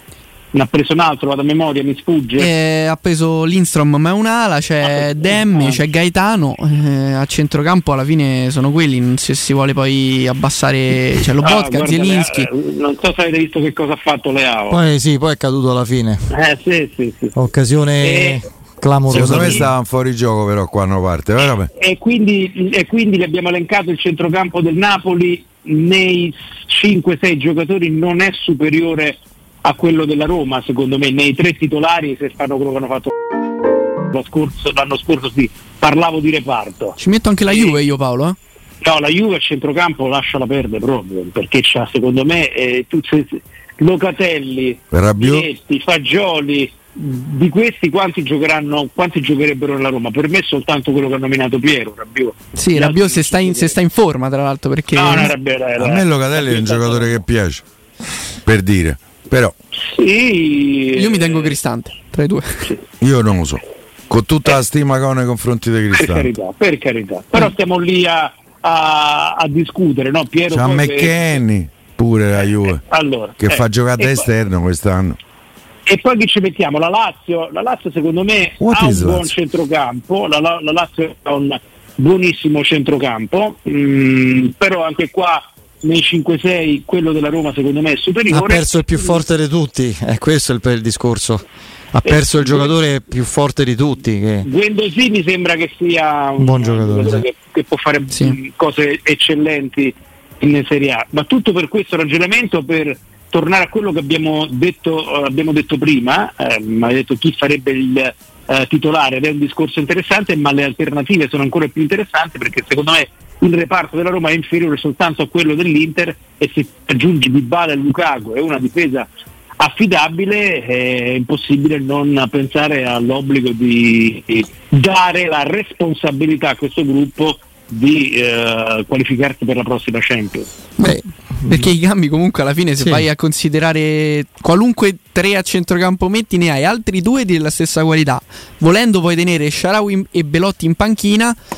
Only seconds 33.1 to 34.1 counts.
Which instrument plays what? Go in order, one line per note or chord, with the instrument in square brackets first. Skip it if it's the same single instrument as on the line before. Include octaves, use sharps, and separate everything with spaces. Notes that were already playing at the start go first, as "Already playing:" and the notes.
Already playing: [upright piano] A#4
[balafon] A#3 D4 G4
[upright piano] A#4
[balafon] C4 D#4 G4 D5 [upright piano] A4 C5
[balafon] D#3 F#3